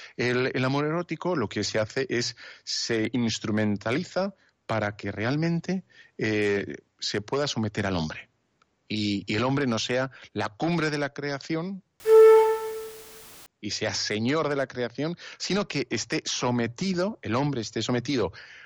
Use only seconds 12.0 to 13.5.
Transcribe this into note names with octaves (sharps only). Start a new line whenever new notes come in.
A4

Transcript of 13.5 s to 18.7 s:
y sea señor de la creación, sino que esté sometido, el hombre esté sometido